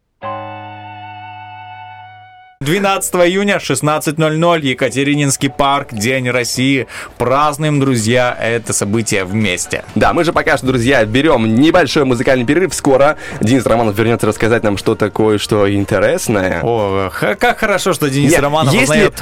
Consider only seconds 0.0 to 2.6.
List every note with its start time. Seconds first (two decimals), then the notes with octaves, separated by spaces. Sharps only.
0.23 G#2 C#5 F#5 G5 A5 C6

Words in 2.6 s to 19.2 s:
12 июня, 16.00, Екатерининский парк, День России. Празднуем, друзья, это событие вместе. Да, мы же пока что, друзья, берем небольшой музыкальный перерыв. Скоро Денис Романов вернется рассказать нам что-то кое-что интересное. О, как хорошо, что Денис Нет, Романов если- узнает